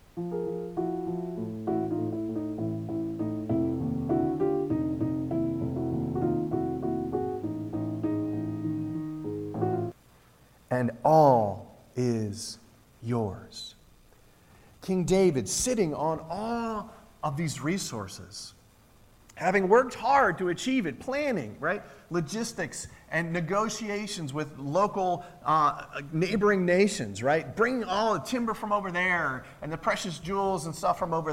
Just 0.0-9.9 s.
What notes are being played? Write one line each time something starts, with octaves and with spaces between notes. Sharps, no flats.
F3
G#4 A#4
F3
F3 E4 F#4
F3
A2
A1 E4 F#4
D#4 F4
A2
E4
A2
D#4
A1 E4
A1 E4
A2 D#4
F1 E4
D#2
D3 E4 F#4
D3 F4 G4
F1 D#4
F1 D#4
D#2 E4
F1
E4 F#4
D#2
F#4
D#2 D#4 F4
F1 E4 F#4
D#2 E4 F#4
G#2 F#4 G#4
A1 D#4
A1 D#4
G#2 D#4
A1
D#3
D#3
G#2
A1
F#4
F4